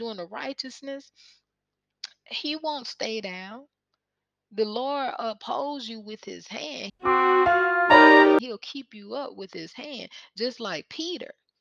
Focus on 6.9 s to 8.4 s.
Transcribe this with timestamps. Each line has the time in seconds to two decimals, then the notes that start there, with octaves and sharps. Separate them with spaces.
7.05 C4 F#4 D6
7.46 F4 F5
7.90 D#4 G4 A#4 C#5 D5 A#5 B5